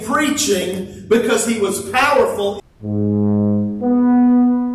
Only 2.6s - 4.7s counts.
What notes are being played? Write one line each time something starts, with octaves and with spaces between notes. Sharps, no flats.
G#2
B3